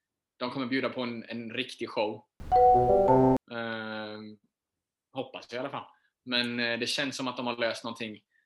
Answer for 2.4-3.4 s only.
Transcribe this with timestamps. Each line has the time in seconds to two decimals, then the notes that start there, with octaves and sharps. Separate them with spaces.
2.52 B4 F#5
2.74 B2
2.89 G3
3.08 C3 A5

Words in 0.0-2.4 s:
de kommer bjuda på en, en riktig show.